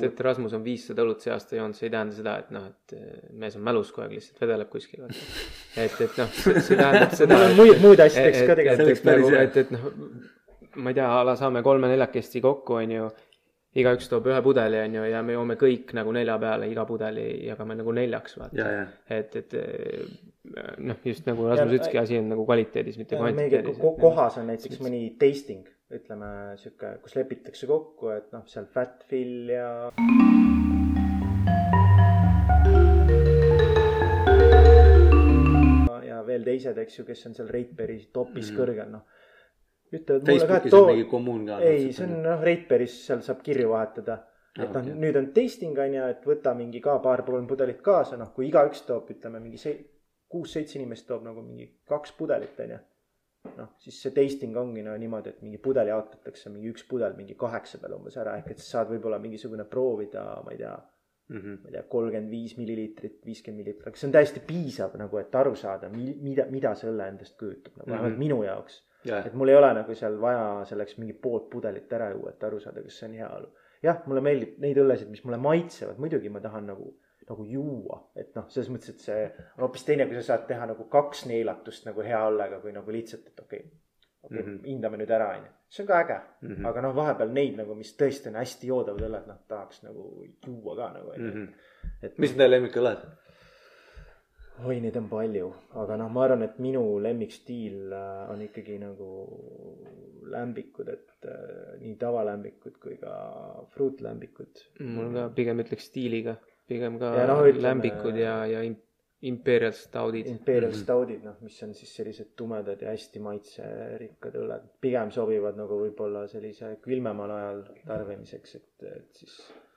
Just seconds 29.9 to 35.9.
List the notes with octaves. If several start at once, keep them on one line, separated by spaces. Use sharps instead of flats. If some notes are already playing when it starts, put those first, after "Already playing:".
A#3
C4
G3 D4
D#2
D#2
G3
G2
F3
G2
F3
D2
D2
G4
D2 F4
D3
A#4
D3 A#4
A#4
F2
A4
F2 A4
F2
D2 G4
A#4
D2 A4
A#4
D2
G4
F4
D2
D4
D3 C4
D4
D2
C4